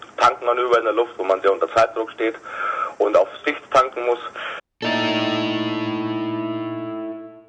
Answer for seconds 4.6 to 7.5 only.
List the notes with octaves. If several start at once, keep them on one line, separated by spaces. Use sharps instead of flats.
A#2 D#4 E4 A4 A6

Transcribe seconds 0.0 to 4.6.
Tankmanöver in der Luft, wo man sehr unter Zeitdruck steht und auf Sicht tanken muss.